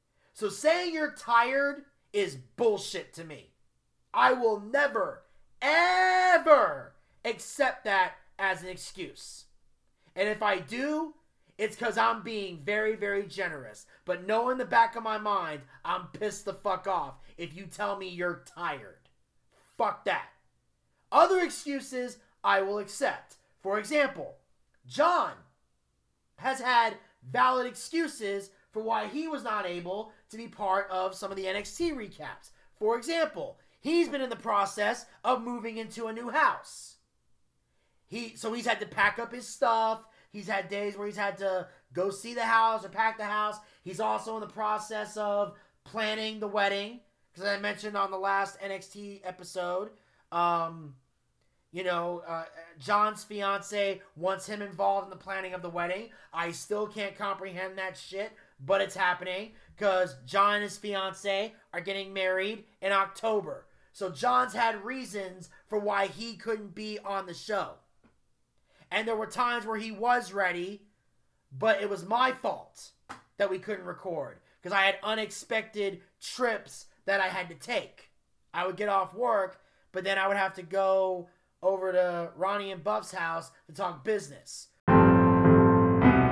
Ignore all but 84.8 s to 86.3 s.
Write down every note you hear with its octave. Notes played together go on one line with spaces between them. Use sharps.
A1 G2 F3 A3 C4
A1 G2 F3 A3 C4
C2 B2 B3